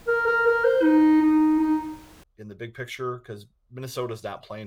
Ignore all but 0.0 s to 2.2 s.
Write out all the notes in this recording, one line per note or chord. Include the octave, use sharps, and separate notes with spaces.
A#4
A#4
A#4
C5
D#4
D#4
D#4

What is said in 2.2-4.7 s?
in the big picture because Minnesota's not playing